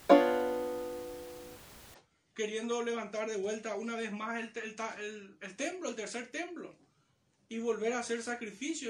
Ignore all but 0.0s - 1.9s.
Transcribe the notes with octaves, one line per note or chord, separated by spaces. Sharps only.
B3 D4 F4 C#5 F5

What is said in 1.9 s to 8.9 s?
queriendo levantar de vuelta una vez más el, templo, el tercer templo, y volver a hacer sacrificio.